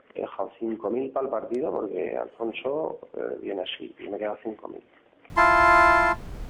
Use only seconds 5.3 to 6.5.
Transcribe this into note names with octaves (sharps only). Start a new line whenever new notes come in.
E4 F4 A5 C6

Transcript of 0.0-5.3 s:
He dejado 5.000 para el partido porque Alfonso eh, viene así y me he quedado 5.000.